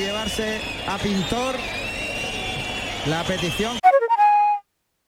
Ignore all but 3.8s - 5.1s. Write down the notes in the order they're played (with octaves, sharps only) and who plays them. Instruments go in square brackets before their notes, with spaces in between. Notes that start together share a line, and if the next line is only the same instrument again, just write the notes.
[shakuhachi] F#5
C#5
A#4
A#5
G#5